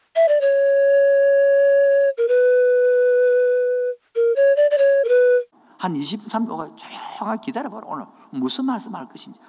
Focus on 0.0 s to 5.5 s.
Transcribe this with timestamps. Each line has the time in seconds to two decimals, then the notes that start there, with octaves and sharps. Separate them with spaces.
0.16 E5
0.28 D5
0.41 C#5
2.18 A#4
2.28 B4
4.15 A#4
4.36 C#5
4.56 D5
4.71 D5
4.78 C#5
5.04 A#4
5.08 B4